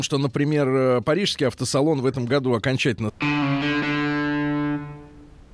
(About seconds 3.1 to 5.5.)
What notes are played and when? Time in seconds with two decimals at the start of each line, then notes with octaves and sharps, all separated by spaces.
3.22 D3
3.42 C#3
3.62 D3
3.83 D3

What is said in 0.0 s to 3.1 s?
что, например, парижский автосалон в этом году окончательно